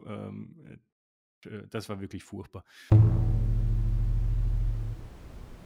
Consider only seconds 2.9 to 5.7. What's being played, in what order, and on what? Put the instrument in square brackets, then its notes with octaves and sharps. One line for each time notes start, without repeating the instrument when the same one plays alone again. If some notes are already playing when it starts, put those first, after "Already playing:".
[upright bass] E1 G#3 [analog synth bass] A2